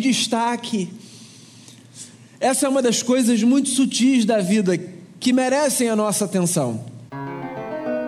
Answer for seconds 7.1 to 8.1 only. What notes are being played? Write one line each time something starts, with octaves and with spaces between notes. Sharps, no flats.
C#3
F3
C4
A3
D#4
B3